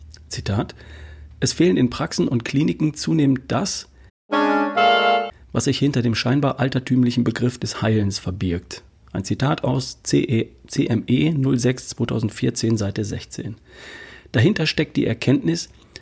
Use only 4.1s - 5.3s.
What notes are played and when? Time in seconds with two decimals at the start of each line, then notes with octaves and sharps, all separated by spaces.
4.32 G#3 C#4 D4
4.76 A#2 G#3 A3 A4 F5